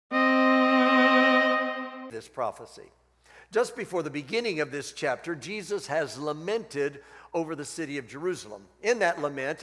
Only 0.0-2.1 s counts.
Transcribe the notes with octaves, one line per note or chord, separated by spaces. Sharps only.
C4 D#5